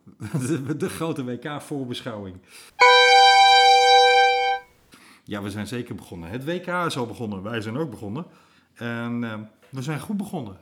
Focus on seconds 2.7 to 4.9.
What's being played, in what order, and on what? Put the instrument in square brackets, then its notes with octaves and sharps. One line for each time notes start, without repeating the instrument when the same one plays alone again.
[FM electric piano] B4 C#7 [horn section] G5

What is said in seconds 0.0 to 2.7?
De, de grote WK-voorbeschouwing.